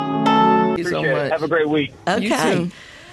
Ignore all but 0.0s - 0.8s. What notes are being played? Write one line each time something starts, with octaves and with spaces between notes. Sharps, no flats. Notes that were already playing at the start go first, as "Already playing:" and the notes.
Already playing: D#3 F#3 A3 C#4 G#4
A3
A4
F#3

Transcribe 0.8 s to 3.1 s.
you so appreciate it. much. Have a great week. You Okay. too.